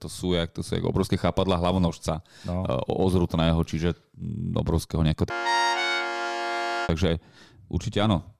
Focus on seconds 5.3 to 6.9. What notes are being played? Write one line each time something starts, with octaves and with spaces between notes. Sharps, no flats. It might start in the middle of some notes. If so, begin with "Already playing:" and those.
Already playing: A#3 C#4 F4
A#5
F#5